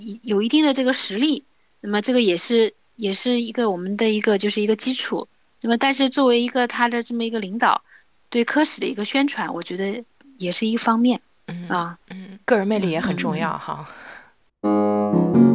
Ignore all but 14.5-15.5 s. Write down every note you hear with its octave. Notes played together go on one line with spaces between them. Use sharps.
G#2
C#2 F3
F#2 C#3 A#3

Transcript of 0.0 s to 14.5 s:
有一定的这个实力。那么这个也是也是一个我们的一个就是一个基础。那么，但是作为一个他的这么一个领导，对科室的一个宣传，我觉得也是一方面。嗯啊，嗯，个人魅力也很重要哈。